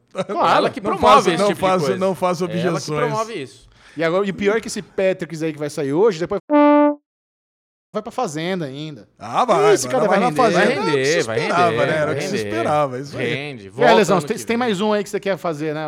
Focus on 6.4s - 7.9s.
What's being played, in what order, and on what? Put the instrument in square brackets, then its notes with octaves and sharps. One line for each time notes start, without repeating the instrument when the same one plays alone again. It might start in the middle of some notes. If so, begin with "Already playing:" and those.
[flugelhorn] D4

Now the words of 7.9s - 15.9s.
vai pra Fazenda ainda. Ah, vai. Esse cara vai na render. fazenda. Vai Era o que render, se vai esperava, render. né? Era vai o que se render. esperava. Isso aí. Rende. E aí, volta Lesão, tem, tem mais um aí que você quer fazer, né?